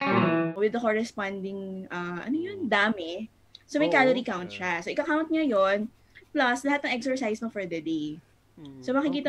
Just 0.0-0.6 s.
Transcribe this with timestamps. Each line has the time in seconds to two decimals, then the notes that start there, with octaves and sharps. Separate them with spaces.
0.01 C#4
0.06 G3
0.12 A#2
0.17 F#3
0.22 E3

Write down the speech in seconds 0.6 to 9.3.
with the corresponding, ah, ano yun, dami. So, may Oo. calorie count siya. So, ika-count niya yon plus lahat ng exercise mo for the day. So makikita